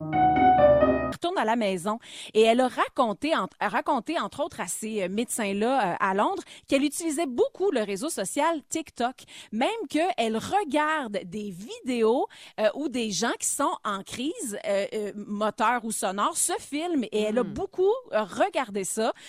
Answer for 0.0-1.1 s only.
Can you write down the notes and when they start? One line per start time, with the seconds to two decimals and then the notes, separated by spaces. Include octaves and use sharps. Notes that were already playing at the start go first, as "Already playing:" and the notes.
Already playing: D#3
0.13 D2 F#5
0.36 C3 F#5
0.58 D2 D5
0.81 C3 D#5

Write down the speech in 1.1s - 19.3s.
retourne à la maison. Et elle a raconté, en- a raconté entre autres à ces euh, médecins-là euh, à Londres qu'elle utilisait beaucoup le réseau social TikTok, même qu'elle regarde des vidéos euh, où des gens qui sont en crise euh, moteur ou sonore se filment et elle a beaucoup euh, regardé ça.